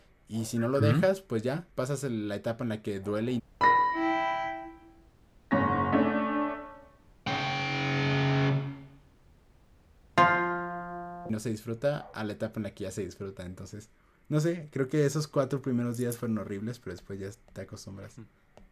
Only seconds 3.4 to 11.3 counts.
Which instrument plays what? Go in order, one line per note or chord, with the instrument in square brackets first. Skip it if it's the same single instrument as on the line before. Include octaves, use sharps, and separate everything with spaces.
[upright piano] B5 A#6
[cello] E4 G5
[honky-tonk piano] F#1 G#2 C#4 A#6
A3 C#4 D4
[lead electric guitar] C#3 G5
[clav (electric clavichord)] F3 [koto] F4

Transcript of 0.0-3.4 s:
Y si no lo dejas, pues ya pasas la etapa en la que duele y